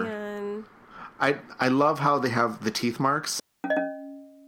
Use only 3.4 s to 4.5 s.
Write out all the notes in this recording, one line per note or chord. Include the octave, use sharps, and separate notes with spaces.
C#4
D#5
C#4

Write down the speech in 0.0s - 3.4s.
Man. I I love how they have the teeth marks.